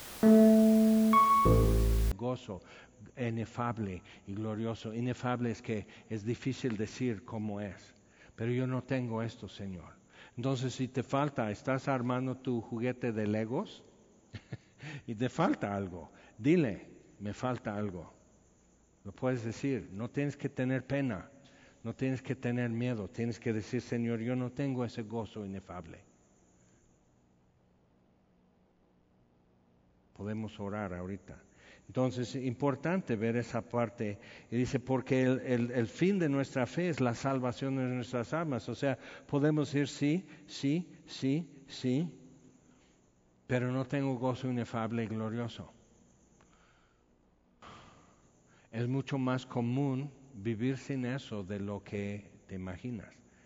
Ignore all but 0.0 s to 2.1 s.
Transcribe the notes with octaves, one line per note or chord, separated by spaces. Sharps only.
A3
C#6
A1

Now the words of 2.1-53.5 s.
gozo inefable y glorioso. Inefable es que es difícil decir cómo es. Pero yo no tengo esto, Señor. Entonces, si te falta, estás armando tu juguete de legos y te falta algo, dile, me falta algo. Lo puedes decir, no tienes que tener pena. No tienes que tener miedo, tienes que decir, Señor, yo no tengo ese gozo inefable. Podemos orar ahorita. Entonces, es importante ver esa parte. Y dice, porque el, el, fin de nuestra fe es la salvación de nuestras almas. O sea, podemos decir sí, sí, sí, sí, pero no tengo gozo inefable y glorioso. Es mucho más común vivir sin eso de lo que te imaginas